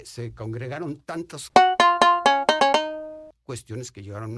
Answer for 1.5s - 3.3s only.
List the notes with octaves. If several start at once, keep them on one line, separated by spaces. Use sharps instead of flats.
F#4
F4
F4
C#4
D#4
C#4
D#4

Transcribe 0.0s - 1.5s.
se congregaron tantas